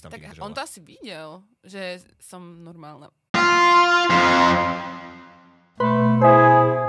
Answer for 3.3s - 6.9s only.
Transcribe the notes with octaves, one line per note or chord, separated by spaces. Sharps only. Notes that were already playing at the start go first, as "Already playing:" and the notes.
F4
F2 F4
B2 A3 B4 B5 C6
E4 G#4 C5 E5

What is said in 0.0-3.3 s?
tam Tak vydržala. on to asi videl, že som normálna.